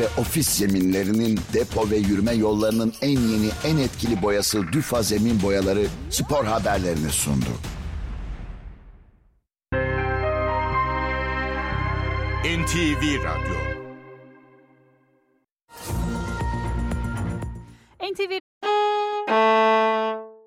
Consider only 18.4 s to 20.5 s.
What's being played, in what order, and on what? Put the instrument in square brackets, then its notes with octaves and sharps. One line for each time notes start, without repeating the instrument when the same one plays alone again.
[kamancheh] G#4
A3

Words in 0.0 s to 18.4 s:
ve ofis zeminlerinin depo ve yürüme yollarının en yeni en etkili boyası Düfa Zemin Boyaları spor haberlerini sundu. NTV Radyo NTV